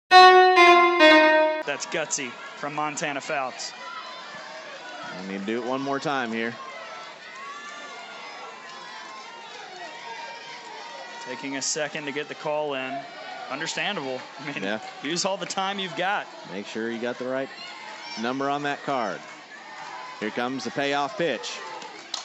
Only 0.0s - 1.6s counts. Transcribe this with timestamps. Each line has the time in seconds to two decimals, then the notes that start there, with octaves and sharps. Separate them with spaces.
0.11 F#4
0.56 F4
0.99 D#4